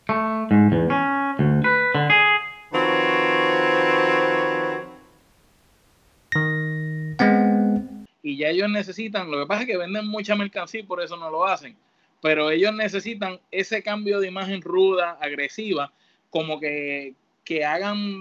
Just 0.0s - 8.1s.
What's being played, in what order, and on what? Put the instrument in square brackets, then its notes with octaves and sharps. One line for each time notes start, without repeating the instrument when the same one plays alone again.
[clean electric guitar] A3
G#2
E2
C#4
D2
B4
D3
G#4
[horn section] D#3 F3 C4 F#4 B4 C#5
[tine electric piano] D#3 A#6
G#3 B3 C4 F#5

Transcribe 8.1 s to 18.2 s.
Y ya ellos necesitan, lo que pasa es que venden mucha mercancía y por eso no lo hacen. Pero ellos necesitan ese cambio de imagen ruda, agresiva, como que, que hagan